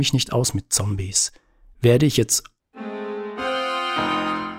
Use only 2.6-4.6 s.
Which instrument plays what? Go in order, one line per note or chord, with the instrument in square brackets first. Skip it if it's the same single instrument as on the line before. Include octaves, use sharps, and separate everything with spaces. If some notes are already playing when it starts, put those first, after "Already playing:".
[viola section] G#3 A3 [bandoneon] C4
[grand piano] C4 [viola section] F4 F#5 G5 [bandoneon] C6 D#6 F6
[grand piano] F1 D#4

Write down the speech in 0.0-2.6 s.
mich nicht aus mit Zombies. Werde ich jetzt